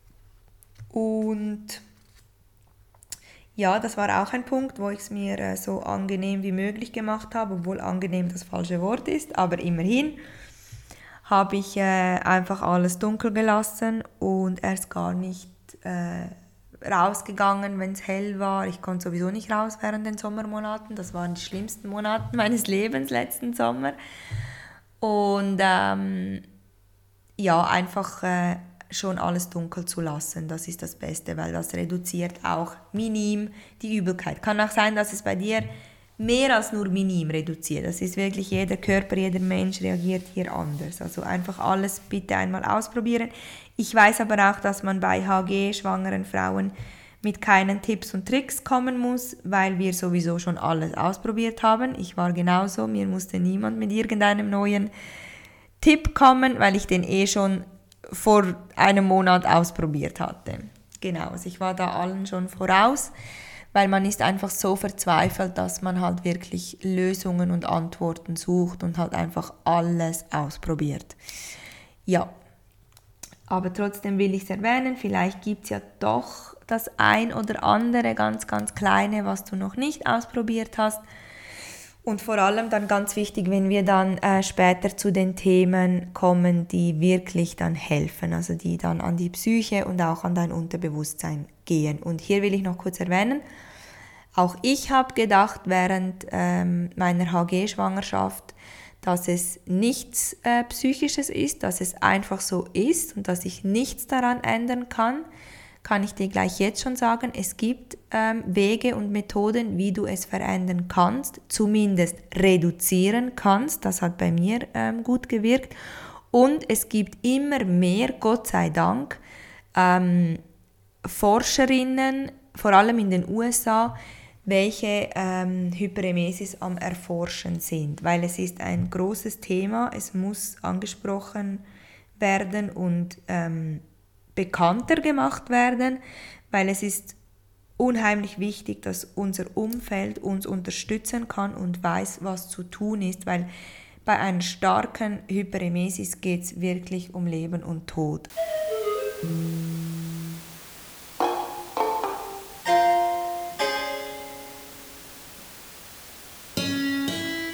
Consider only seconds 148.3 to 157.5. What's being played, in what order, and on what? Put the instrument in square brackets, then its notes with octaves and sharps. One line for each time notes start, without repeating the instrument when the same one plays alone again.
[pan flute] E5
D#5
A4
G#4
C5
[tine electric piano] E3
[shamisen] F4 G5 G#5
F3 A4
G4
[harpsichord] F4 C5 A#5
C#4 G#4 C5 D5
[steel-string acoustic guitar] C#4
E4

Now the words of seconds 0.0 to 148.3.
Und ja, das war auch ein Punkt, wo ich es mir äh, so angenehm wie möglich gemacht habe, obwohl angenehm das falsche Wort ist, aber immerhin habe ich äh, einfach alles dunkel gelassen und erst gar nicht äh, rausgegangen, wenn es hell war. Ich konnte sowieso nicht raus während den Sommermonaten. Das waren die schlimmsten Monate meines Lebens letzten Sommer. Und ähm, ja, einfach äh, schon alles dunkel zu lassen. Das ist das Beste, weil das reduziert auch minim die Übelkeit. Kann auch sein, dass es bei dir mehr als nur minim reduziert. Das ist wirklich jeder Körper, jeder Mensch reagiert hier anders. Also einfach alles bitte einmal ausprobieren. Ich weiß aber auch, dass man bei HG schwangeren Frauen mit keinen Tipps und Tricks kommen muss, weil wir sowieso schon alles ausprobiert haben. Ich war genauso, mir musste niemand mit irgendeinem neuen Tipp kommen, weil ich den eh schon vor einem Monat ausprobiert hatte. Genau, also ich war da allen schon voraus, weil man ist einfach so verzweifelt, dass man halt wirklich Lösungen und Antworten sucht und halt einfach alles ausprobiert. Ja, aber trotzdem will ich es erwähnen, vielleicht gibt es ja doch das ein oder andere ganz, ganz kleine, was du noch nicht ausprobiert hast. Und vor allem dann ganz wichtig, wenn wir dann äh, später zu den Themen kommen, die wirklich dann helfen, also die dann an die Psyche und auch an dein Unterbewusstsein gehen. Und hier will ich noch kurz erwähnen, auch ich habe gedacht während ähm, meiner HG-Schwangerschaft, dass es nichts äh, Psychisches ist, dass es einfach so ist und dass ich nichts daran ändern kann kann ich dir gleich jetzt schon sagen, es gibt ähm, Wege und Methoden, wie du es verändern kannst, zumindest reduzieren kannst. Das hat bei mir ähm, gut gewirkt. Und es gibt immer mehr, Gott sei Dank, ähm, Forscherinnen, vor allem in den USA, welche ähm, Hyperemesis am Erforschen sind, weil es ist ein großes Thema, es muss angesprochen werden und ähm, bekannter gemacht werden, weil es ist unheimlich wichtig, dass unser Umfeld uns unterstützen kann und weiß, was zu tun ist, weil bei einer starken Hyperemesis geht es wirklich um Leben und Tod.